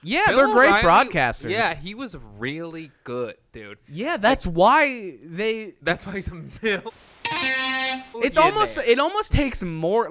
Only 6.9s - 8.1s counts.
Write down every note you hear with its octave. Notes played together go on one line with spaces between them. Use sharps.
A#4
D#4
F4
C4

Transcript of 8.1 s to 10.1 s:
It's almost it almost takes more.